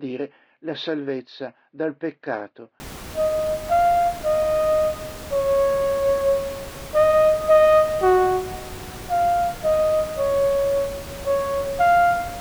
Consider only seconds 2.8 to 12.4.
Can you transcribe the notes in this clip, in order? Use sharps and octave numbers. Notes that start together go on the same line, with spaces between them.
D#5
F5
D#5
C#5
D#5
D#5
F#4
F5
D#5
C#5
C#5
F5